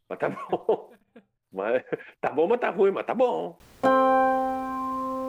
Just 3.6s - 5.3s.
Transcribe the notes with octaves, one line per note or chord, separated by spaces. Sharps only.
C4 G5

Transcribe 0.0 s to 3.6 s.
Mas tá bom. mas, tá bom, mas tá ruim, mas tá bom.